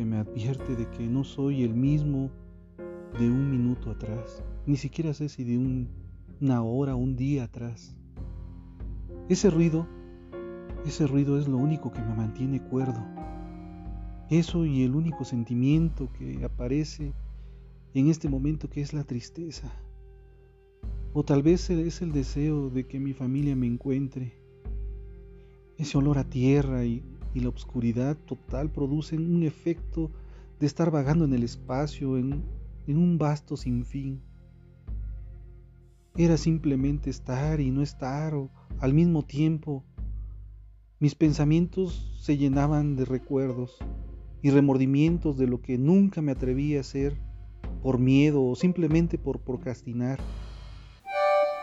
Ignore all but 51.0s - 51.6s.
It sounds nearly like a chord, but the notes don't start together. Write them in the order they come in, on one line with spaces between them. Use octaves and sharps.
G5 F#5 D5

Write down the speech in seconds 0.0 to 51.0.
me advierte de que no soy el mismo de un minuto atrás. Ni siquiera sé si de una hora, un día atrás. Ese ruido ese ruido es lo único que me mantiene cuerdo. Eso y el único sentimiento que aparece en este momento que es la tristeza. O tal vez es el deseo de que mi familia me encuentre. Ese olor a tierra y, la oscuridad total producen un efecto de estar vagando en el espacio, en, en un vasto sinfín. Era simplemente estar y no estar, o al mismo tiempo mis pensamientos se llenaban de recuerdos y remordimientos de lo que nunca me atreví a hacer por miedo o simplemente por procrastinar.